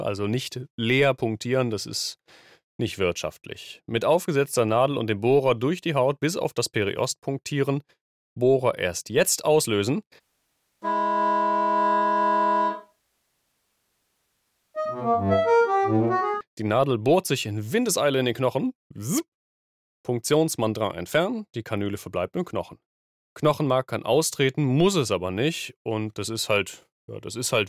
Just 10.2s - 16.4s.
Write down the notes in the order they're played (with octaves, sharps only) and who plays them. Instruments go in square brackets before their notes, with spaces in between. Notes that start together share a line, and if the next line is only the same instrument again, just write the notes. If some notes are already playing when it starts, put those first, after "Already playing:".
[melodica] G#3 E4
[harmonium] D#5
B2
A#3
G2
E5
A#4
G4
A2
A#2
F#4
G#4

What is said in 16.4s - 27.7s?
die Nadel bohrt sich in Windeseile in den Knochen, Zip. Punktionsmantra entfernen, die Kanüle verbleibt im Knochen. Knochenmark kann austreten, muss es aber nicht und das ist halt, ja, das ist halt